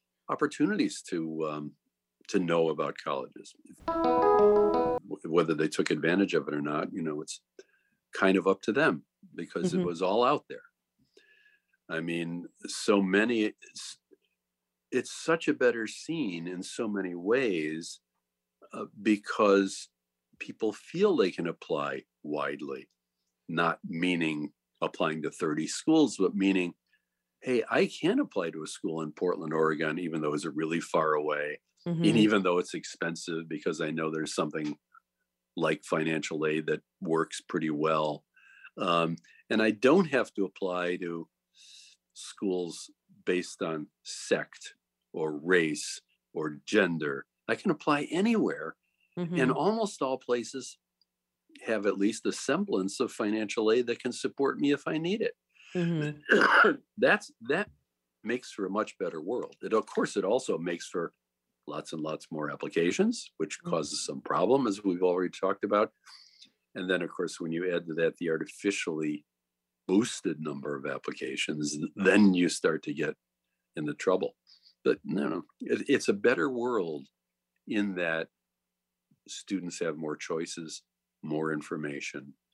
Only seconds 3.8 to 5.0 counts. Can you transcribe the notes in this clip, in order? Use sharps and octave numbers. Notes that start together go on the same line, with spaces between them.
E4
B3
G#4
G#3
E4
B3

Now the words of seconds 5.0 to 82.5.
Whether they took advantage of it or not, you know, it's kind of up to them because mm-hmm. it was all out there. I mean, so many, it's, it's such a better scene in so many ways uh, because people feel they can apply widely, not meaning applying to 30 schools, but meaning, hey, I can apply to a school in Portland, Oregon, even though it's really far away, mm-hmm. and even though it's expensive because I know there's something like financial aid that works pretty well. Um, and I don't have to apply to schools based on sect or race or gender. I can apply anywhere. Mm-hmm. And almost all places have at least a semblance of financial aid that can support me if I need it. Mm-hmm. That's that makes for a much better world. It of course it also makes for lots and lots more applications, which mm-hmm. causes some problem, as we've already talked about. And then, of course, when you add to that the artificially boosted number of applications, then you start to get in the trouble. But no, no, it, it's a better world in that students have more choices, more information,